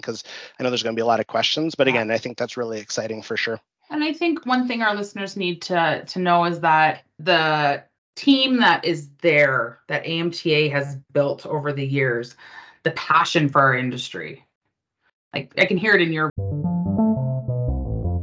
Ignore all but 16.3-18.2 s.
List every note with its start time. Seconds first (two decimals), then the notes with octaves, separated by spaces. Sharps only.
16.37 G2
16.51 D3
16.64 F3
16.86 G2
16.98 A3
17.16 C3
17.48 B2
17.68 C2
17.85 A1
18.04 F2